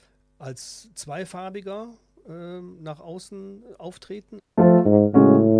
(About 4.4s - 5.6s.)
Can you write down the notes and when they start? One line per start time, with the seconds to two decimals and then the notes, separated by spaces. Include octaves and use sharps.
4.57 F3 A3 F4 A4
4.85 G#2
5.14 A2 C#3 G#3 C#4 F#4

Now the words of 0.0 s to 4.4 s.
als zweifarbiger ähm, nach außen auftreten.